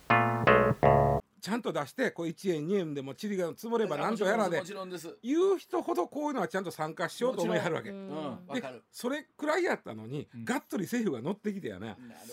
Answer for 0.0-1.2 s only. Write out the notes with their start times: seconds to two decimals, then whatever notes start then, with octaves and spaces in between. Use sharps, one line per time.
0.10 A#2 A3 B3 F4
0.47 B1 G#3 A3 C5
0.83 C#2 A2